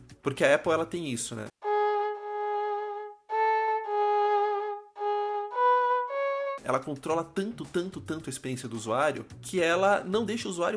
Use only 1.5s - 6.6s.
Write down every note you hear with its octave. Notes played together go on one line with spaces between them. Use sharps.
G#4
G#4
A4
G#4
G#4
B4
C#5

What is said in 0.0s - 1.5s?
Porque a Apple ela tem isso, né?